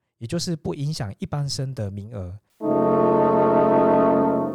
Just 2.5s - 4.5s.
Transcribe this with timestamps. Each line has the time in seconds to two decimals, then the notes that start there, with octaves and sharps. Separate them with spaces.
2.63 F#1 C#2 F3 A3 D#4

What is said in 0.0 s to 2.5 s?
也就是不影响一般生的名额。